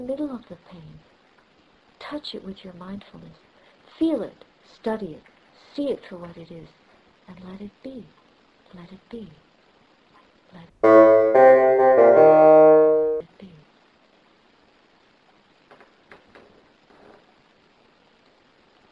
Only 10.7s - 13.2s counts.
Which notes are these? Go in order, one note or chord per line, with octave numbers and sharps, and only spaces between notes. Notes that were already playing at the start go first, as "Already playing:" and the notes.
A2
C3
C3
A#2
D#3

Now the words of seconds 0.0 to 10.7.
middle of the pain. Touch it with your mindfulness. Feel it, study it, see it for what it is, and let it be. Let it be. Let